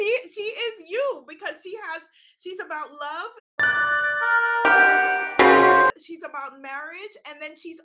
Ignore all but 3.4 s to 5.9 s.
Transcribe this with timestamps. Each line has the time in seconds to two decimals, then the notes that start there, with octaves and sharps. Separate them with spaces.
3.60 D5 F#6 A6
4.21 A#4
4.65 G4 F#5
5.39 C#3 F#4 C5